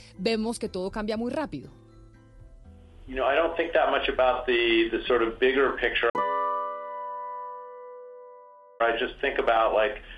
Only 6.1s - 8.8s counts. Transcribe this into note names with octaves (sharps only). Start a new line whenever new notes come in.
B4 D5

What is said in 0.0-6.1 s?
vemos que todo cambia muy rápido. You know, I don't think that much about the the sort of bigger picture.